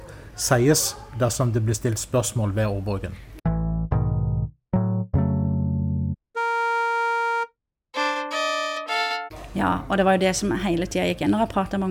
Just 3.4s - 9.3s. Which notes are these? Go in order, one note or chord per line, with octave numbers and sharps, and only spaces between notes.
A1 E3
B1 G#2 B2 D#3
A2 F#3
F2 C#3 F#3 A3
A#4
D4 C5
D5 D#5
A4 F5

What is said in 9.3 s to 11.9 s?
Ja, og det var jo det som hele tida gikk inn når jeg prata med